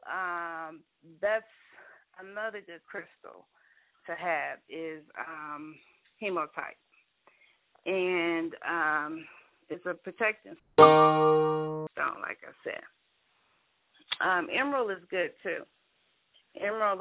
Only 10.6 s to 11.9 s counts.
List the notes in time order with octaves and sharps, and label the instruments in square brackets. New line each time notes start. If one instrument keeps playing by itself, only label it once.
[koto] D#3 D#4 [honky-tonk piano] A#4 D6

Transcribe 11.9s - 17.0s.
stone, like I said. Um, emerald is good too. Emerald,